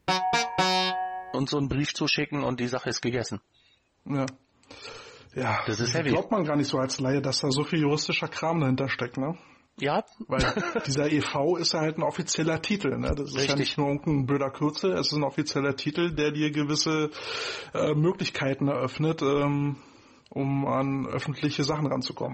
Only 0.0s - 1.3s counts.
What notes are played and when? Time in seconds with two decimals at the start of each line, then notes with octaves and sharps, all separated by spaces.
0.08 F#3
0.33 A#3
0.58 F#3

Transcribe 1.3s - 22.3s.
und so einen Brief zuschicken und die Sache ist gegessen. Ja. Ja, das ist heavy. glaubt man gar nicht so als Laie, dass da so viel juristischer Kram dahinter steckt, ne? Ja. Weil dieser EV ist ja halt ein offizieller Titel, ne? Das ist Richtig. ja nicht nur irgendein blöder Kürzel, es ist ein offizieller Titel, der dir gewisse äh, Möglichkeiten eröffnet, ähm, um an öffentliche Sachen ranzukommen.